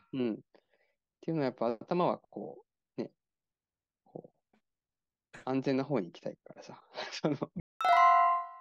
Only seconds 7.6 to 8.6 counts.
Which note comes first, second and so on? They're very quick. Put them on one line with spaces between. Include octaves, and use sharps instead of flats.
E6 F#5 F5 B5 C6